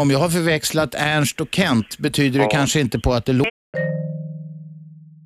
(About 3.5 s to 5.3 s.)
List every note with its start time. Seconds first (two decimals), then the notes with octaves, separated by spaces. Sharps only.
3.74 D#3 F3 C5 D5 A#6